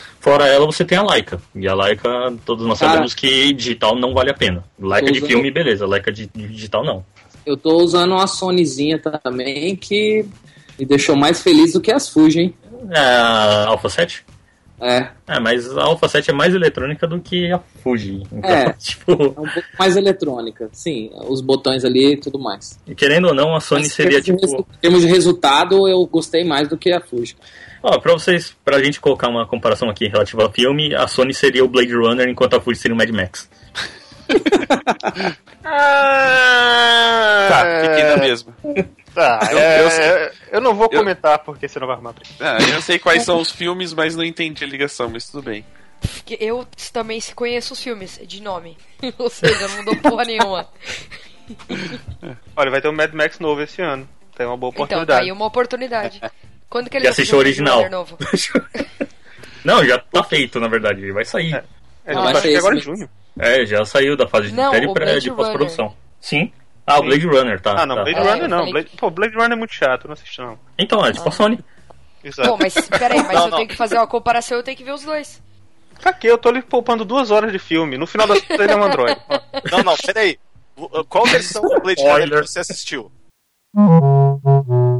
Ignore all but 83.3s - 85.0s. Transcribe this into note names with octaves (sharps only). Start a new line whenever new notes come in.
G#3
E3
C#3
C#3
B2